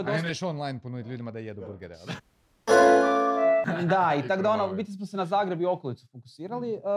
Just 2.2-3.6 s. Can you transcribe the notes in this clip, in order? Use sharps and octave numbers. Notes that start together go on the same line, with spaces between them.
A3 C#4 F4 B4
D6
E5